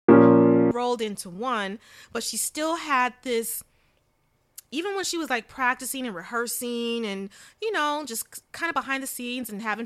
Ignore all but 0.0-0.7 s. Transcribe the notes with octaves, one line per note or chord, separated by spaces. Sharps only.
A#2 F3 A#3 C#4